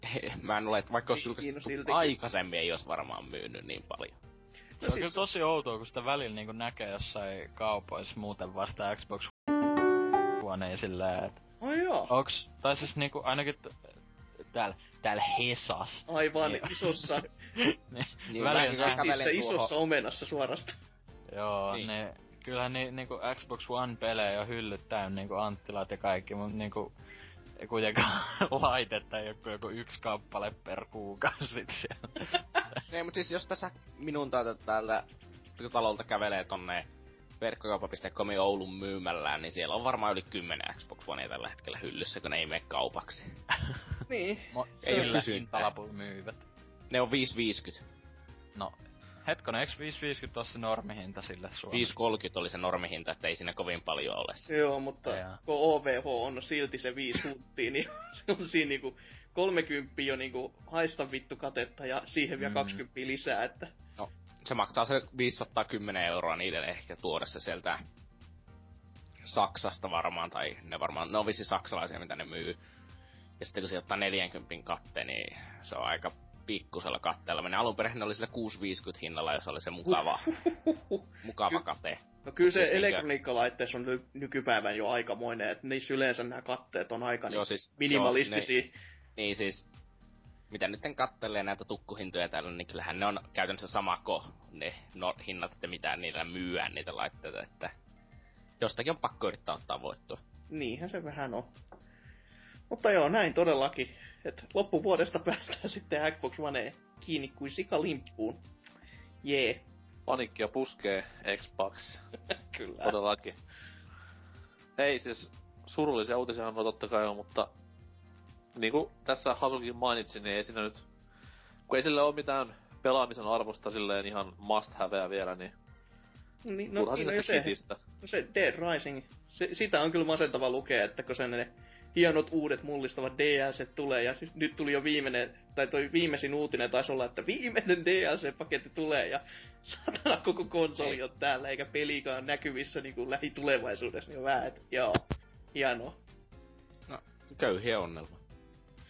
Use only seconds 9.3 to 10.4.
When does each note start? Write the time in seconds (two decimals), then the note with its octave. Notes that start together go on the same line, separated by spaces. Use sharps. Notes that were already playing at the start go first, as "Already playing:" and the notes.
9.48 D4
9.62 D4
9.77 F#4
10.13 G4